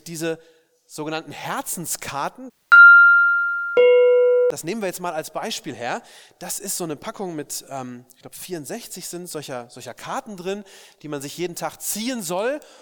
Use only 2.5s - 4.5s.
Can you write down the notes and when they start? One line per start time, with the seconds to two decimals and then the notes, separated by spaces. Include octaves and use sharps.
2.72 F6
3.77 B4